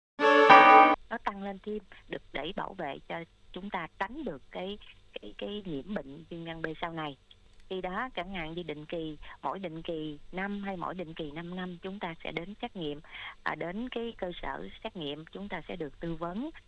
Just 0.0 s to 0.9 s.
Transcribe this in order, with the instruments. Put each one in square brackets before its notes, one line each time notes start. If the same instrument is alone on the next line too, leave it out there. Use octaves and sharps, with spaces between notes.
[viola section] D4 A4 C#5
[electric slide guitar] B3 D#4 G4 [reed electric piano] G5 B5